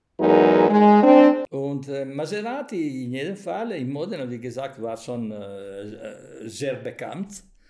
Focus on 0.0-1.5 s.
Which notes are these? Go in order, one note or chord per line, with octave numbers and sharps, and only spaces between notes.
E2 F#3 G#3 D#4 A#4
G#3
C4 D4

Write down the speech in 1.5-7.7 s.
Und äh, Maserati in jedem Fall, in Modena, wie gesagt, war schon äh, sehr bekannt